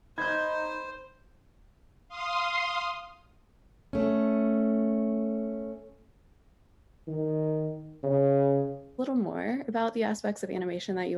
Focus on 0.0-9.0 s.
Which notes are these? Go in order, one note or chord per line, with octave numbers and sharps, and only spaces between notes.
D#4 C5 B5 G6 G#6
F5 C6 D#6
A3 C#4
D#3
C#3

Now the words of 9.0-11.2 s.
little more about the aspects of animation that you